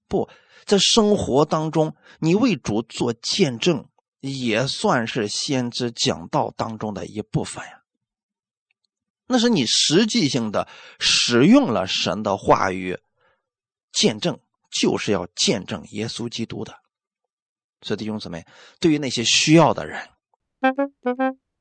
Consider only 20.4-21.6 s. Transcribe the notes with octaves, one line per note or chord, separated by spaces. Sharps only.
C4
C#4
B3
C4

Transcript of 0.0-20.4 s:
不在生活当中，你为主做见证。也算是先知讲道当中的一部分呀。那是你实际性的使用了神的话语，见证就是要见证耶稣基督的。所以弟兄姊妹，对于那些需要的人，